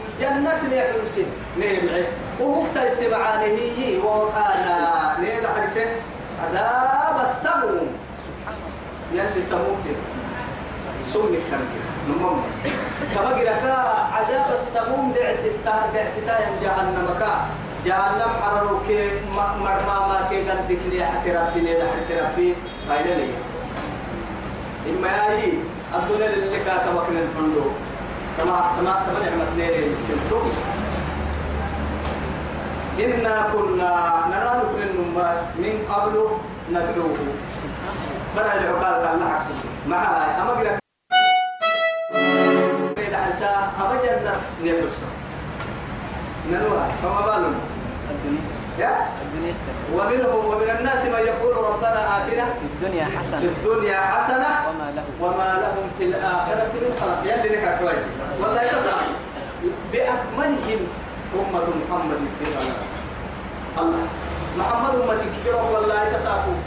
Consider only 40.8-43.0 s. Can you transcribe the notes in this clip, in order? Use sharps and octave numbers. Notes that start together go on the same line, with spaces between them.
F#5
E5
D3 F#3 C#4 E5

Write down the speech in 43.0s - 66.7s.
لي دحسا أما جنة نبرسه ننوها فما بالنا الدنيا يا؟ ومنهم ومن الناس من يقول ربنا آتنا في الدنيا في حسنة الدنيا حسنة وما له وما لهم في الآخرة من خلق يلي نكا كويس. والله يتسع بأكملهم أمة محمد في الله الله. محمد أمة كبيرة والله يتساقوا